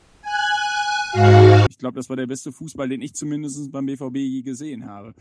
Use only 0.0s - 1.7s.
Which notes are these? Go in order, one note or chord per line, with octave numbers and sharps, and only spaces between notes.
G#5 F#6
G#2 F#4 F5